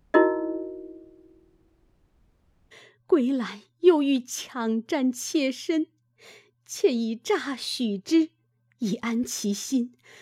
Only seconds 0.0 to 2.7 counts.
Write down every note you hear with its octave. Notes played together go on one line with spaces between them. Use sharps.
D#4 E4 F#4 A#4 D#5